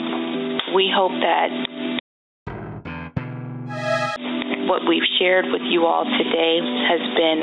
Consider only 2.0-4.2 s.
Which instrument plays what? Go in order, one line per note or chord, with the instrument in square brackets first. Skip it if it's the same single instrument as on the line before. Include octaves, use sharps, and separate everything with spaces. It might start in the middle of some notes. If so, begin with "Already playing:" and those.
[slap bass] D#1 G#1
E2 D3
B2 D3 E3
[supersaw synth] D#5 E5 G#5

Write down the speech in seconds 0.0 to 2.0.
we hope that